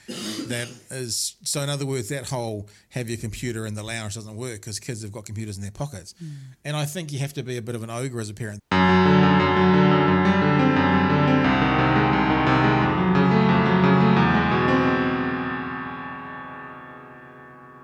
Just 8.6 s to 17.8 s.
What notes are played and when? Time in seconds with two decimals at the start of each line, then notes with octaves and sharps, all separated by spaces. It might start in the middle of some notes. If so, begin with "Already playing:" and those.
8.71 F#2
8.89 F#3
9.05 D3
9.23 F#2
9.40 F#2
9.57 F#3
9.74 D3
9.91 F#2
10.08 F#2
10.25 G3
10.42 D3
10.59 C4
10.76 F#2
10.93 G3
11.09 D3
11.27 C4
11.44 C2
11.62 D#3
11.78 C3
11.96 G#3
12.13 C2
12.30 D#3
12.46 C3
12.64 G#3
12.81 F2
12.98 F#3
13.15 C#3
13.31 A3
13.49 F2
13.66 F#3
13.84 C#3
14.00 A3
14.16 E2
14.34 G#3
14.51 B2
14.68 C4